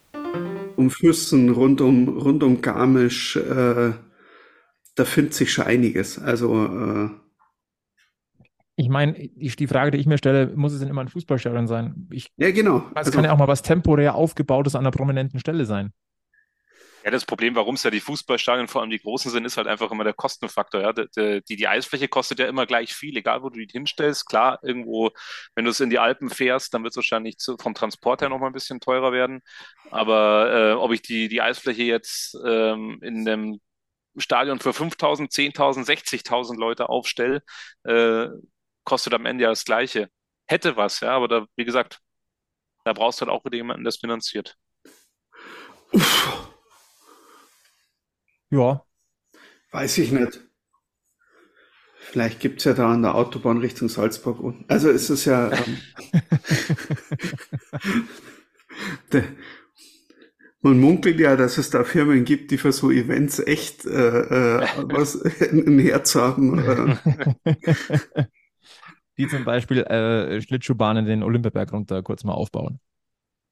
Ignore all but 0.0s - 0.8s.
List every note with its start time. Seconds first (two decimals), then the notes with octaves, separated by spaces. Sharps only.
0.14 D4
0.24 F4
0.34 F3
0.45 G3
0.56 G3